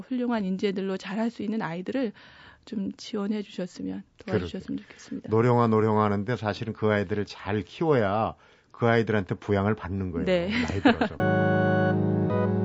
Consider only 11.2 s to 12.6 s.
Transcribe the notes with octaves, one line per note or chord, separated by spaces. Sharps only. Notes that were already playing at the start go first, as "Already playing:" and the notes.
Already playing: G#2 D#3 F#3 C#5 F#5
G#2 F#3 B4 D#5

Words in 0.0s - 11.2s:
훌륭한 인재들로 자랄 수 있는 아이들을 좀 지원해 주셨으면 도와주셨으면 그렇게. 좋겠습니다. 노령화 노령화 하는데 사실은 그 아이들을 잘 키워야 그 아이들한테 부양을 받는 거예요. 네. 나이 들어서